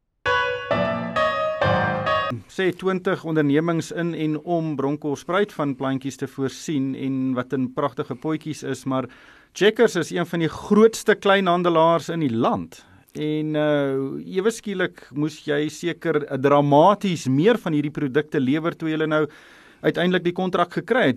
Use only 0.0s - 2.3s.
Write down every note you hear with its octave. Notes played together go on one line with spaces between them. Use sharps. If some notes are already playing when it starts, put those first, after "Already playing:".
B4 C#5
A#2 F3 D5 E5
C#5 D#5
G#2 D#3 F#3 C5 D5
C#5 D#5